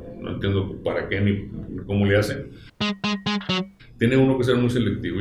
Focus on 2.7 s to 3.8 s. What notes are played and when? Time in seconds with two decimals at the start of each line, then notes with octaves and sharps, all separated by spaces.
2.81 G#3
3.04 G#3
3.27 G#3
3.49 F#3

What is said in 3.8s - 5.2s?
tiene uno que ser muy selectivo.